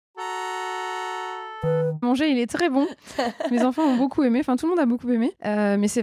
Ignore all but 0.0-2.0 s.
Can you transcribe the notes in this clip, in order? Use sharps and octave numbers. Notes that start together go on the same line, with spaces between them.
F#4 A4 A#5
D#3 B4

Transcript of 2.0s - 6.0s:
mangé, il est très bon. Mes enfants ont beaucoup aimé, enfin, tout le monde a beaucoup aimé. Euh, mais c'est